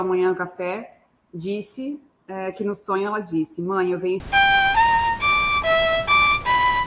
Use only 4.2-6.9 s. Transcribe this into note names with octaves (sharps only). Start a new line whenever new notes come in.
G5
A#5
D6
E5
D6
B5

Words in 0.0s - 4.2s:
manhã no café, disse é, que no sonho ela disse: Mãe, eu venho